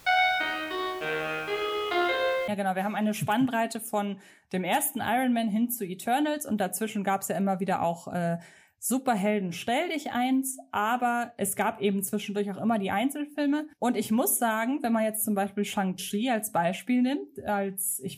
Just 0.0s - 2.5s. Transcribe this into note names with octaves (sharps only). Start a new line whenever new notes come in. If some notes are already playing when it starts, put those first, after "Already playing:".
F#5
D#4
F#4
D#3
G#4
F4
C5